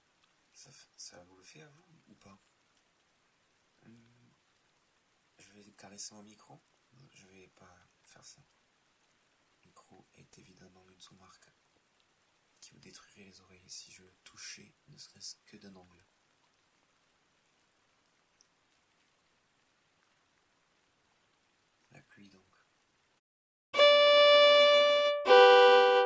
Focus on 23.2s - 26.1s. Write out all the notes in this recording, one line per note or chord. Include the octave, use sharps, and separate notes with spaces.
D5
G4 B4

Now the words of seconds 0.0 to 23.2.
ça, ça vous le fait à vous ou pas? Hmm, Je vais caresser mon micro. Je vais pas faire ça. Le micro est évidemment une sous-marque qui vous détruirait les oreilles si je touchais ne serait-ce que d'un angle. La pluie donc.